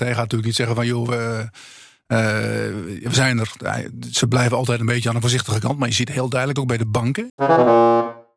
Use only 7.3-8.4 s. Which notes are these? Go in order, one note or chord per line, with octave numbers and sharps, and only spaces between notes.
C#3
E3
B2
A#2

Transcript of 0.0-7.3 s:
Hij gaat natuurlijk niet zeggen van joh, uh, we zijn er, ze blijven altijd een beetje aan de voorzichtige kant. Maar je ziet heel duidelijk ook bij de banken.